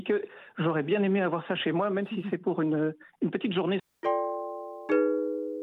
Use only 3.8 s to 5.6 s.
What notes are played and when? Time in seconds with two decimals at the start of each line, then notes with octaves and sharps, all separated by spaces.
4.03 F4 A4 D5 G5 C6
4.89 D#4 G#4 B4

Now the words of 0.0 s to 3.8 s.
que j'aurais bien aimé avoir ça chez moi, même si c'est pour une, une petite journée